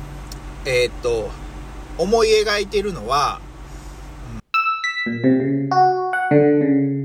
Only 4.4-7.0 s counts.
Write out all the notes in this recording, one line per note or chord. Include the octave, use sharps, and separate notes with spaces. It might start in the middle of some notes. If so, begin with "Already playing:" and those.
E6
B6
A#2
C3
C#3
F#4
F#5
D3
C#3